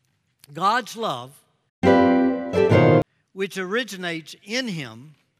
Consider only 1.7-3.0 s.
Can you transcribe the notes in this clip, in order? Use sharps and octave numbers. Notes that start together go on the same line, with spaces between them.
C4 F4 G4 B4 D5
G4 A4 C5 D5 E5
E2 B2 D#3 F4 C5 C#5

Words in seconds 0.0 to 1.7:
God's love,